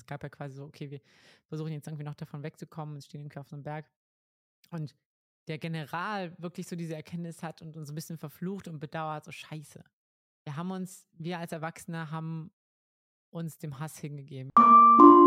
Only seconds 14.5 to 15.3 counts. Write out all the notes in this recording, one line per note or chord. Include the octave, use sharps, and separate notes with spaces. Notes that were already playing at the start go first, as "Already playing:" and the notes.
A#3 D6
D4 F4 C6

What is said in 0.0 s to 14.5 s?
Es gab ja quasi so, okay, wir versuchen jetzt irgendwie noch davon wegzukommen und stehen irgendwie auf so einem Berg. Und der General wirklich so diese Erkenntnis hat und uns ein bisschen verflucht und bedauert, so scheiße. Wir haben uns, wir als Erwachsene haben uns dem Hass hingegeben.